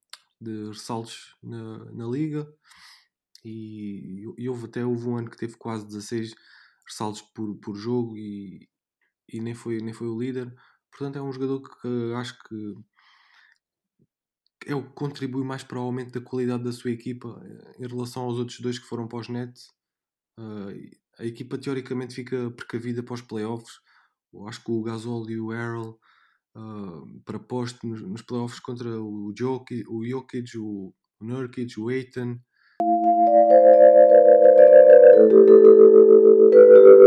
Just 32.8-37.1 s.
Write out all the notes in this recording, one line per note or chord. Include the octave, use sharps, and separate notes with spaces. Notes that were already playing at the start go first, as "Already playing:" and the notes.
Already playing: A3 E4 F5
F5
D5
C5
D5
B4
C5
D5
C5
B4
A3 E4 A4
G4
A4
A4
B4
G4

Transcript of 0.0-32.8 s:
de ressaltos na, na liga. E, e houve até houve um ano que teve quase 16 ressaltos por, por jogo e, e nem, foi, nem foi o líder. Portanto, é um jogador que, que acho que é o que contribui mais para o aumento da qualidade da sua equipa em relação aos outros dois que foram para os Nets a equipa teoricamente fica precavida para os playoffs. Eu acho que o Gasol e o Errol uh, para posto nos, nos, playoffs contra o Jokic, o, Jokic, o, Nurkic, o Aiton,